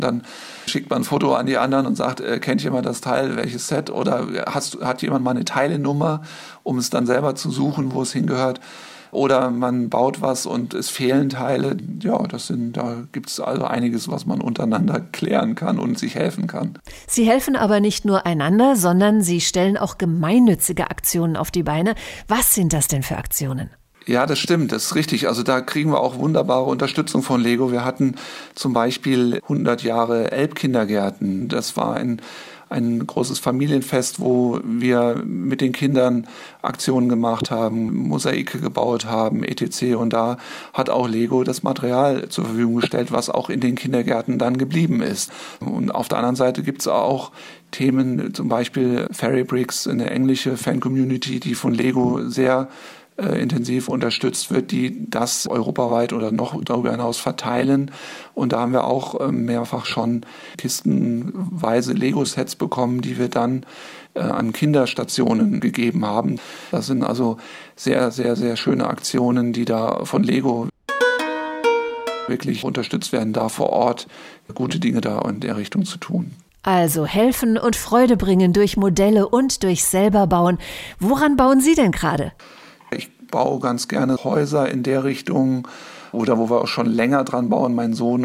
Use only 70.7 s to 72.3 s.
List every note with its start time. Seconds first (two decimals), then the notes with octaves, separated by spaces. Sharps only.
70.89 C#5
71.01 B4
71.19 D#4
71.64 A#4
72.07 E5